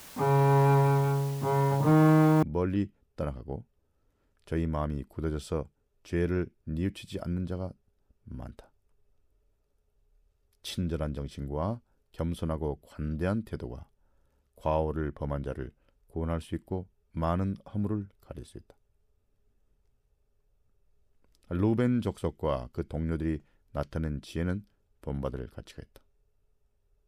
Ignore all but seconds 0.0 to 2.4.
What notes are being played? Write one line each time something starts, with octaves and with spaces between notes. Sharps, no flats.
C#3
C#3
D#3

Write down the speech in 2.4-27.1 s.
멀리 떠나가고 저희 마음이 굳어져서 죄를 뉘우치지 않는 자가 많다. 친절한 정신과 겸손하고 관대한 태도가 과오를 범한 자를 구원할 수 있고 많은 허물을 가릴 수 있다. 루벤 족속과 그 동료들이 나타낸 지혜는 본받을 가치가 있다.